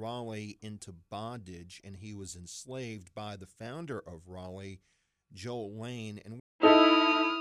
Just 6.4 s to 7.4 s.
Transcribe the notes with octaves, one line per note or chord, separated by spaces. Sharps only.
D#4 E4 A4 D#5 D#6 F6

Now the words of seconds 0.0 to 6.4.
Raleigh into bondage, and he was enslaved by the founder of Raleigh, Joel Lane. And